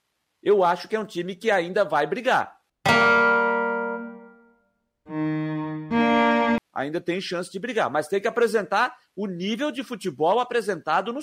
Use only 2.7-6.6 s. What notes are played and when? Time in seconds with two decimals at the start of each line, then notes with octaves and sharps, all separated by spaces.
2.86 G3 A#3
5.09 D#3
5.92 A#3 D4